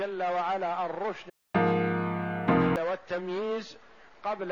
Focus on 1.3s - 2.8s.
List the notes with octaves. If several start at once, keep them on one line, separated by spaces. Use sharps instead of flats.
G#2 F3 A#3
C#2 C3 F3 A#3 D#4